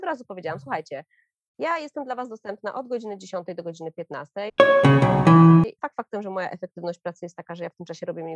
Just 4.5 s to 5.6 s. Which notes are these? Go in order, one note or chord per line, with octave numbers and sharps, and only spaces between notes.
C#5
C#3
B1
E3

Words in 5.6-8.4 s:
Fakt faktem, że moja efektywność pracy jest taka, że ja w tym czasie robię mniej